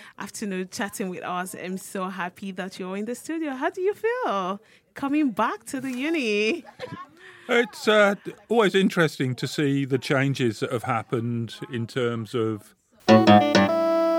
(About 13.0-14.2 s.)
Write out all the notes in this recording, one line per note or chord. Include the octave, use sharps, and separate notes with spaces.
A2 F#4
G#2 D#4
D4
G2 D4
E4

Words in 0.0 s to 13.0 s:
afternoon chatting with us. I'm so happy that you're in the studio. How do you feel coming back to the uni? It's uh, always interesting to see the changes that have happened in terms of